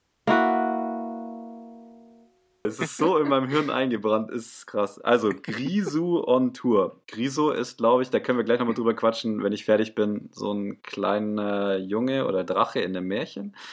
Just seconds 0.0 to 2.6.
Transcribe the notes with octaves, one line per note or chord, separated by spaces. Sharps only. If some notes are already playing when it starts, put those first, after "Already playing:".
A#3 E4 F#4 B4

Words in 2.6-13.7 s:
Es ist so in meinem Hirn eingebrannt, ist krass. Also Grisu on Tour. Griso ist, glaube ich, da können wir gleich nochmal drüber quatschen, wenn ich fertig bin, so ein kleiner Junge oder Drache in einem Märchen.